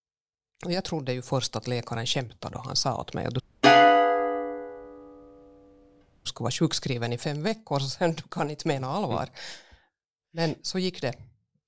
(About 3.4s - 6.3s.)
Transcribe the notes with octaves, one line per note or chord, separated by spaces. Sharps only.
D4 G#4 B4 F5 F#5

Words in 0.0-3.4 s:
Och jag trodde ju först att läkaren skämtade och han sa åt mig att du